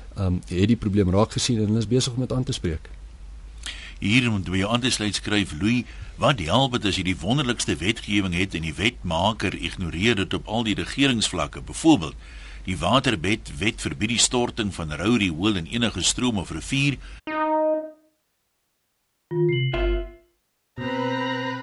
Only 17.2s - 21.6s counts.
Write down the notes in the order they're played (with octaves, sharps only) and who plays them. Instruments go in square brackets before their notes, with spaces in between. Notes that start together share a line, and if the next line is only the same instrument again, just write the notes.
[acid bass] D#4
[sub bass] D#3 [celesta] F4
[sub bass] C3 [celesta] C7 F#7
[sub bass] G1 [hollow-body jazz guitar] B3 F4 E5
[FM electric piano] B2 [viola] C4 A#5 [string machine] B4 B5 F#6